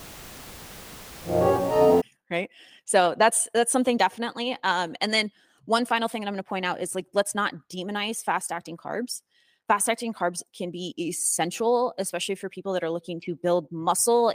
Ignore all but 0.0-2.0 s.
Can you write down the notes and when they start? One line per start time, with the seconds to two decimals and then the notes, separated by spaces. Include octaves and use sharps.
1.24 F#2 B2 D#3 F3
1.40 A#2 F#3 C#4 G4 C#5
1.55 B2 F#3
1.70 F2 D3 A4 D#5 A#5
1.85 F2 F3 A3 B3 C4